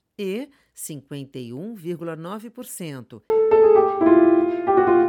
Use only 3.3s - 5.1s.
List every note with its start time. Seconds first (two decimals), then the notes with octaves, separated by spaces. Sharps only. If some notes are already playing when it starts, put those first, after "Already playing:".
Already playing: A4
3.51 A4
3.63 G#4
3.75 G4
4.01 E4
4.06 F4
4.67 G4
4.77 F#4
4.87 F4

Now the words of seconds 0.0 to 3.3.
e 51,9%,